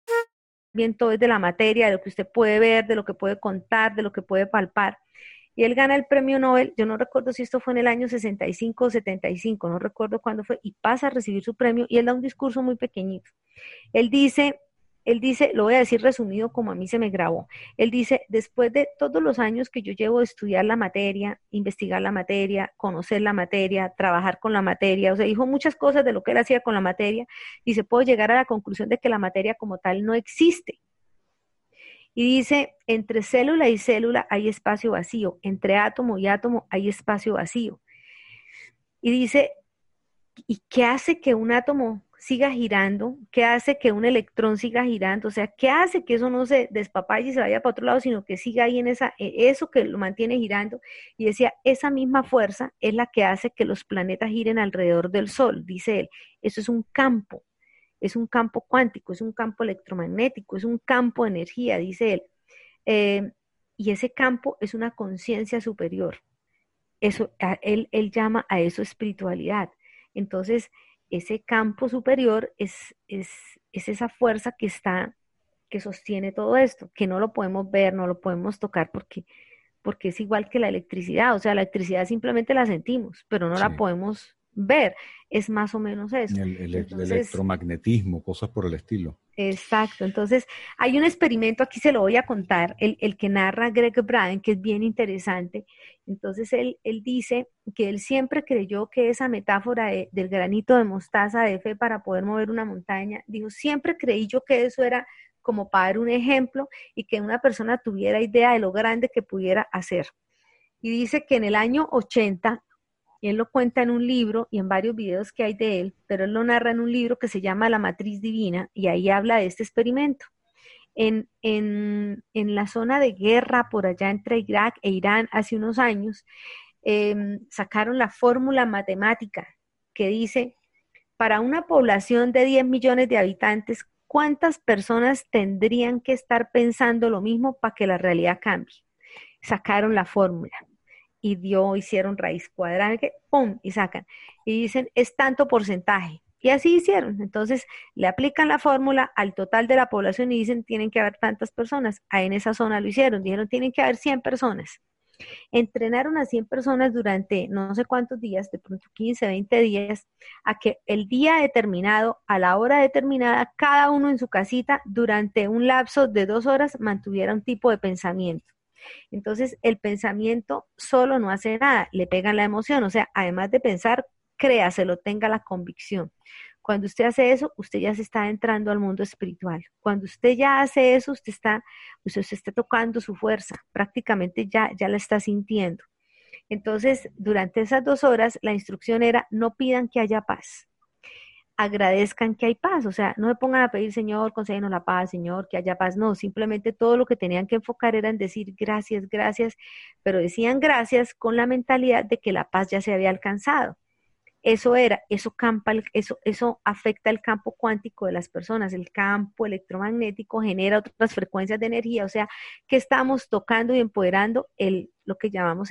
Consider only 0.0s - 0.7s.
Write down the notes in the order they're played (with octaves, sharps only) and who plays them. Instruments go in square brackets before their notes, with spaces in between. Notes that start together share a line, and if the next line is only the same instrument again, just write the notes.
[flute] A#4